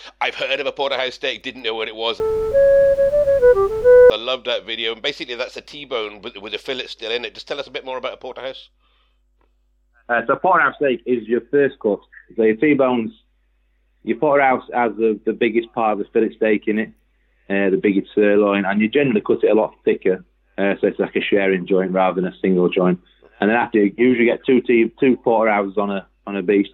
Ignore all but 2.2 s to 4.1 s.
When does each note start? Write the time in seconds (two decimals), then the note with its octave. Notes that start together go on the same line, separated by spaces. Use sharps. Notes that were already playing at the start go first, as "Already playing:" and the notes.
Already playing: A4
2.52 C#5
2.96 C#5
3.11 D5
3.25 C#5
3.40 B4
3.54 G4
3.68 A4
3.83 B4